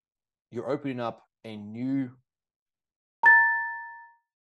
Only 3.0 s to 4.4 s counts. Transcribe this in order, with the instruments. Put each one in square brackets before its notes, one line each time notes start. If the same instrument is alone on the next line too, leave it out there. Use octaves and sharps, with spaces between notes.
[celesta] A#5 A6